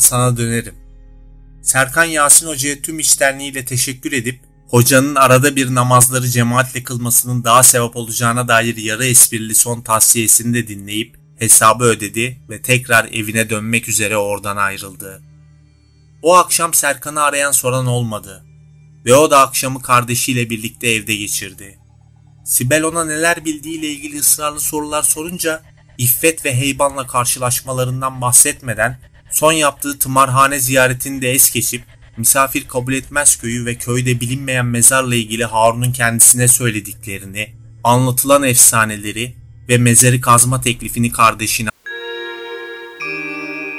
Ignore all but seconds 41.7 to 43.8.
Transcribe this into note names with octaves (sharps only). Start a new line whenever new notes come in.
F4 G4 A#4 G#6
D#3 D4 G4 D6 D7 D#7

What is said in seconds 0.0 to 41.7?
sana dönerim. Serkan Yasin Hoca'ya tüm içtenliğiyle teşekkür edip hocanın arada bir namazları cemaatle kılmasının daha sevap olacağına dair yarı esprili son tavsiyesini de dinleyip hesabı ödedi ve tekrar evine dönmek üzere oradan ayrıldı. O akşam Serkan'ı arayan soran olmadı ve o da akşamı kardeşiyle birlikte evde geçirdi. Sibel ona neler bildiğiyle ilgili ısrarlı sorular sorunca İffet ve Heyban'la karşılaşmalarından bahsetmeden son yaptığı tımarhane ziyaretini de es geçip misafir kabul etmez köyü ve köyde bilinmeyen mezarla ilgili Harun'un kendisine söylediklerini, anlatılan efsaneleri ve mezarı kazma teklifini kardeşine